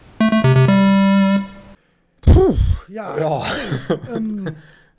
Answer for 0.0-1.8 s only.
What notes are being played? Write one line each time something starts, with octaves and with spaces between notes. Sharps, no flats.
A3
A3
C3
C3
G3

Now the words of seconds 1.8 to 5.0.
puh, ja. ja. Ähm,